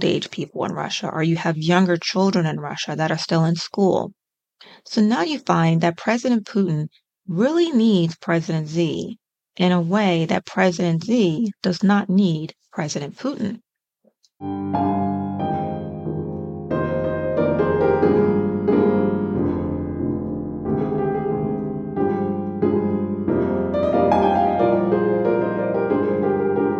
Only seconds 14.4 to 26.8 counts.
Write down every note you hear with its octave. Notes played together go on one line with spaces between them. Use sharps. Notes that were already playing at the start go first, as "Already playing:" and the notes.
Already playing: G2 D3 G3 G5
G2 D3 G3 F5 G#5
F2 D#3 G#3 D#5 G5
F2 D#3 G#3
F1 F2 D#3 A#3 C5 D#5
C5 D#5
F1 F2 D#3 A#3 A#4 D5
G#4 C5
G4 A#4
G#1 G2 F3 A#3 G#4
G#1 G2 F3 A#3 G#4
F1 F2 D3
F1 F2 D3
D2 C3 D#3 G#3 G4
G#4
G4
G#4
D2 C3 D#3 G#3
G2 F3 G#3 G4
G2 F3 G#3 G#4
F2 C3 G3 A#3
D5
D#5
F2 C3 G3 A#3 D5 F5
G#5
G5
F5
D#5
C2 A#2 F3 A#4 D5
G#4 C5
C2 A#2 F3 A#4 D5
C5 D#5
A#4 D5
G4 A#4
G2 D3 F3 G#3 G#4 C5
G#4
G4 A#4
G4 A#4
D3 F3 G#3 G4 A#4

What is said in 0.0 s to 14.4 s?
age people in Russia, or you have younger children in Russia that are still in school. So now you find that President Putin really needs President Xi in a way that President Xi does not need President Putin.